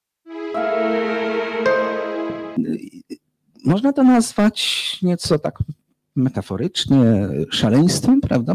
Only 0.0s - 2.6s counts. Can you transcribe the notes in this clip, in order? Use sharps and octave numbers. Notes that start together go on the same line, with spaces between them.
E4 G#4
A3 A#4 E5 F5
C5 D#5